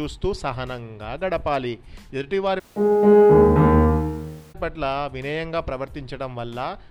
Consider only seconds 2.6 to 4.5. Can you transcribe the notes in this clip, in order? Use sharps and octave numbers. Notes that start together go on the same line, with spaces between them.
G#3
G#3
D#2
D#2